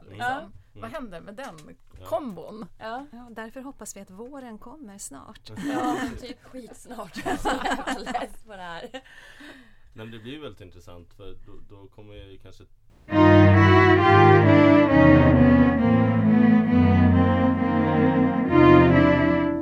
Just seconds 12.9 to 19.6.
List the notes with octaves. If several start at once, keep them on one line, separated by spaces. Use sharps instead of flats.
G2 D#3 D#4 F4
E4 F#4
G#2 D#3 F4 G4
D4 E4
E2 C3 D#3 C#4 D#4
B3 C#4
A2 E3 A#3 C4
A3 B3
F#2 D#3 A3 B3
A#3 C4
F#2 D#3 A#3 C4
E2 C3 F3 D#4 F4
D4 E4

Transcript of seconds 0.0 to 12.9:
Liksom. Ja. Vad händer med den Ja. kombon? Ja, Ja, därför hoppas vi att våren kommer snart. ja typ skitsnart. Så jag är på det här. Men det blir väldigt intressant för då, då kommer ju kanske